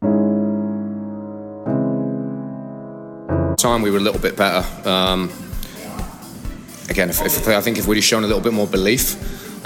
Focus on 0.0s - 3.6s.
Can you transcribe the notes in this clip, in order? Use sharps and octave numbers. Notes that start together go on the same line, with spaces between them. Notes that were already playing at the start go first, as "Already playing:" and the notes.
G#2 D#3 G#3 C#4 E4
C#3 E3 G#3 C4
F2 C#3 E3